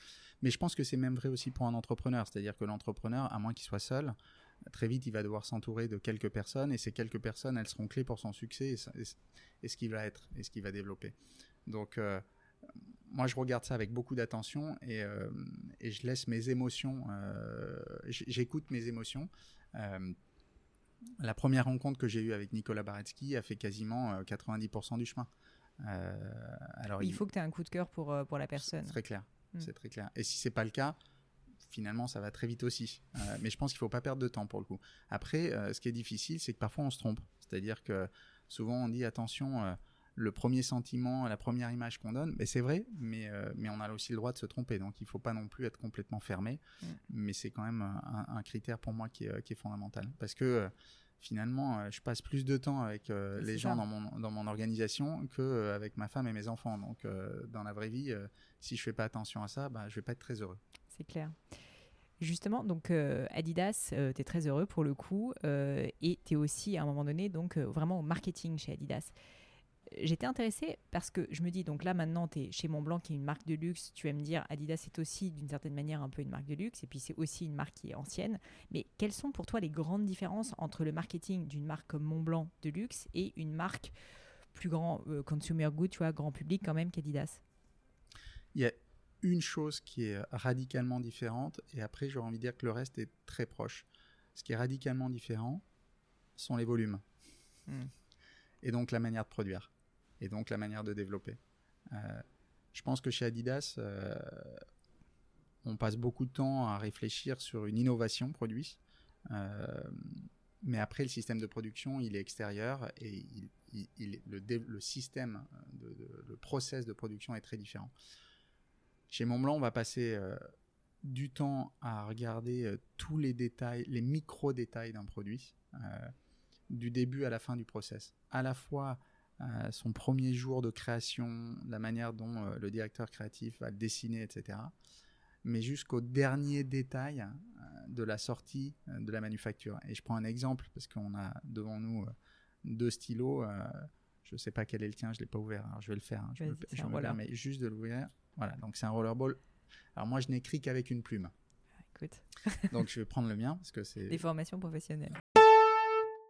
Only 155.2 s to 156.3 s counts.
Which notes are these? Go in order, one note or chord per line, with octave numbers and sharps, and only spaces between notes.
A4 A5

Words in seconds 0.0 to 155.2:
mais je pense que c'est même vrai aussi pour un entrepreneur, c'est-à-dire que l'entrepreneur, à moins qu'il soit seul, très vite, il va devoir s'entourer de quelques personnes et ces quelques personnes, elles seront clés pour son succès et, ce qu'il va être et ce qu'il va développer. Donc moi, je regarde ça avec beaucoup d'attention et, et, je laisse mes émotions, j'écoute mes émotions la première rencontre que j'ai eue avec Nicolas Baretsky a fait quasiment 90% euh, du chemin. Euh, alors il, faut que tu aies un coup de cœur pour, euh, pour la personne. C'est très clair. Hmm. C'est très clair. Et si c'est pas le cas, finalement, ça va très vite aussi. mais je pense qu'il faut pas perdre de temps pour le coup. Après, ce qui est difficile, c'est que parfois on se trompe. C'est-à-dire que souvent on dit attention, le premier sentiment, la première image qu'on donne, mais c'est vrai, mais, euh, mais on a aussi le droit de se tromper, donc il faut pas non plus être complètement fermé, mm. mais c'est quand même un, critère pour moi qui est, qui est fondamental, parce que euh, finalement, euh, je passe plus de temps avec les gens dans mon, dans mon organisation que avec ma femme et mes enfants, donc dans la vraie vie, si je fais pas attention à ça, bah, je vais pas être très heureux. C'est clair. Justement, donc Adidas, tu es très heureux pour le coup, et tu es aussi à un moment donné donc vraiment au marketing chez Adidas j'étais intéressée parce que je me dis, donc là maintenant, tu es chez Montblanc qui est une marque de luxe, tu vas me dire, Adidas c'est aussi d'une certaine manière un peu une marque de luxe, et puis c'est aussi une marque qui est ancienne. Mais quelles sont pour toi les grandes différences entre le marketing d'une marque comme Montblanc de luxe et une marque plus grand euh, consumer good, tu vois, grand public quand même qu'Adidas? Il y a une chose qui est radicalement différente, et après j'aurais envie de dire que le reste est très proche. Ce qui est radicalement différent sont les volumes. Hmm. Et donc la manière de produire et donc la manière de développer. Euh, je pense que chez Adidas, euh, on passe beaucoup de temps à réfléchir sur une innovation produit, euh, mais après le système de production, il est extérieur et le, système, le process de production est très différent. Chez Montblanc, on va passer du temps à regarder tous les détails, les micro-détails d'un produit, du début à la fin du process. À la fois son premier jour de création, la manière dont euh, le directeur créatif va le dessiner, etc. Mais jusqu'au dernier détail euh, de la sortie euh, de la manufacture. Et je prends un exemple parce qu'on a devant nous deux stylos. je ne sais pas quel est le tien, je l'ai pas ouvert. Alors je vais le faire. Hein. Je, me, je permets juste de l'ouvrir. Voilà, donc c'est un rollerball. Alors moi, je n'écris qu'avec une plume. Donc je vais prendre le mien parce que c'est des formations professionnelles.